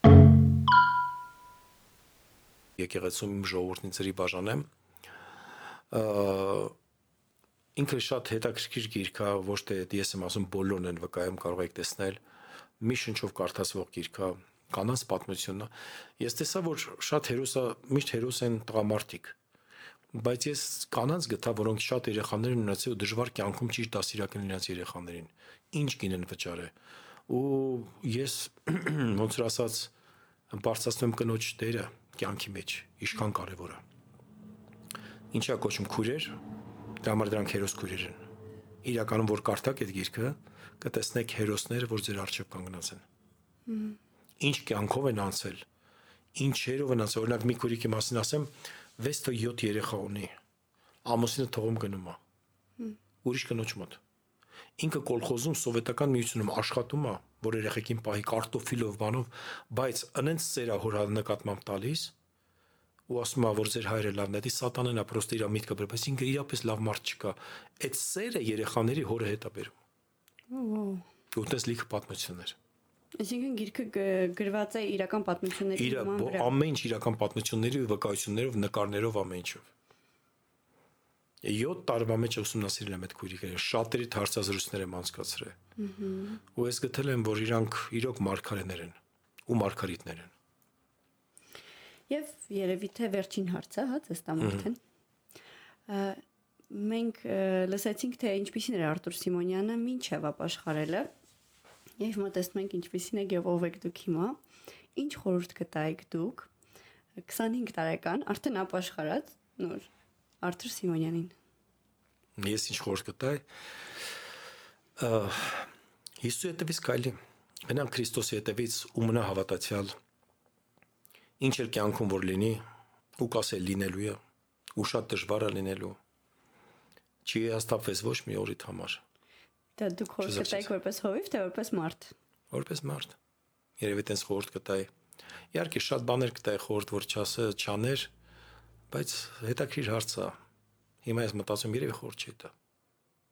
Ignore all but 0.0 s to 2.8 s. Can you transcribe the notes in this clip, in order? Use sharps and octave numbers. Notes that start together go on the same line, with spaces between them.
F#2 C#3 A3
B5 F6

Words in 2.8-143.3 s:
եկեղեցում իմ ժողովրդին ծրի բաժանեմ ինքը շատ հետաքրքիր գիրք է ոչ թե ես եմ ասում բոլորն են վկայում կարող եք տեսնել մի շնչով կարդացվող գիրք է կանանց պատմությունն է ես տեսա որ շատ հերոսա միշտ հերոս են տղամարդիկ բայց ես կանանց գտա, որոնք շատ երեխաներ ունեցել ու դժվար կյանքում ճիշտ դասիրակեն իրաց երեխաներին։ Ինչ գինեն վճարը ու ես ոնց որ ասած բարձրացնում կնոջ դերը կյանքի մեջ ինչքան կարևոր է ինչա կոչում քուրեր դա համար դրանք հերոս քուրեր են իրականում որ կարդաք այդ գիրքը կտեսնեք հերոսները որ ձեր առջև կանգնած են ինչ կյանքով են անցել ինչերով են անցել օրինակ մի քուրիկի մասին ասեմ 6-7 երեխա ունի ամուսինը թողում գնում է ուրիշ կնոջ մոտ ինքը կոլխոզում սովետական միությունում աշխատում է, որ երեխեքին պահի կարտոֆիլով բանով, բայց անենց սերա հոր նկատմամբ տալիս ու ասում է որ ձեր հայրը լավն է, դի սատանան է պրոստը իր միտքը բեր, բայց ինքը իրապես լավ մարդ չկա։ Այդ սերը երեխաների հորը հետ է բերում։ Ու տես լիքը պատմություններ։ Այսինքն գիրքը գրված է իրական պատմությունների վրա։ Ամեն ինչ իրական պատմությունների վկայություններով, նկարներով ամեն ինչով։ 7 տարվա մեջ ուսումնասիրել եմ այդ քույրիկները, շատերի հարցազրույցներ եմ անցկացրել։ Ու ես գտել եմ, որ իրանք իրոք մարգարեներ են ու մարգարիտներ են։ Եվ երևի թե վերջին հարցը, հա, ծստամորթեն։ Մենք լսեցինք, թե ինչպիսին էր Արտուր Սիմոնյանը մինչև ապաշխարելը։ Եվ հիմա տեսնում ենք ինչպիսին է եւ ով եք դուք հիմա։ Ինչ խորհուրդ կտայիք դուք 25 տարեկան, արդեն ապաշխարած նոր Արթուր Սիմոնյանին։ Ես ինչ խորհուրդ կտայի։ Հիսուսի հետևից կայլի։ Գնամ Քրիստոսի հետևից ու մնա հավատացյալ։ Ինչ էլ կյանքում որ լինի, ու կասել լինելու է, ու շատ դժվար է լինելու։ Չի հաստատվես ոչ մի օրիդ համար։ Դա դուք խորհուրդ կտայիք որպես հովիվ, թե որպես մարդ։ Որպես մարդ։ Երևի տենց խորհուրդ կտայի։ Իհարկե շատ բաներ կտայի խորհուրդ, որ չասը, չաներ, բայց հետաքրիր հարց է։ Հիմա ես մտածում երևի խորհուրդ չի դա։